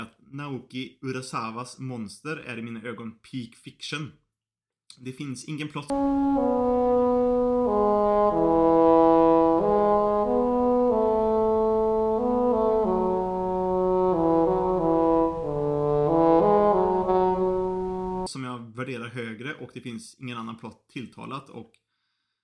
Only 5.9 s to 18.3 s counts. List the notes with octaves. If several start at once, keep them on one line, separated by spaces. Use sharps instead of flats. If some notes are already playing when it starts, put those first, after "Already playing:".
Already playing: C#4
B3
G#3
E3
G#3
B3
A3
B3
A3
F#3
E3
F#3
E3
D3
E3
G#3
F#3
F#3
F#3